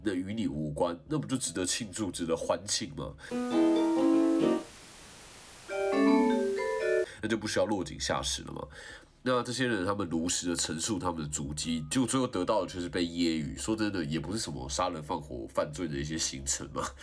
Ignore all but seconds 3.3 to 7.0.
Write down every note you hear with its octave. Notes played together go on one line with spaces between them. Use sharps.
B3
G#3 E4 G5 A5
A#4 D6
C4 C#4 E4
A3
F#3 A#3 D#4 D5
F4 G4 D5 D#5 G5
G#3 C#4 D4 A4 C#5 E5
A3 B3 A4 C#5
G4
A4 A#4 C5 B5
F4 F#4 A4 D5 D#5